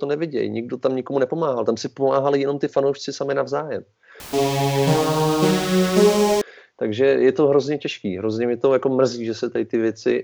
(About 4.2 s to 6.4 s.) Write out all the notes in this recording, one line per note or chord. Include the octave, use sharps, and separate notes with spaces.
C#3
D#3
F#3
G#3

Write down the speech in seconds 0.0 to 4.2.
to nevidějí. Nikdo tam nikomu nepomáhal, tam si pomáhali jenom ty fanoušci sami navzájem.